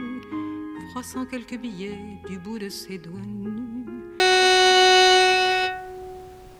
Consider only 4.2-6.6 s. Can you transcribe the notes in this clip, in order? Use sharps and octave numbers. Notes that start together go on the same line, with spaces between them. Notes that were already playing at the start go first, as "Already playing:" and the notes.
Already playing: F#4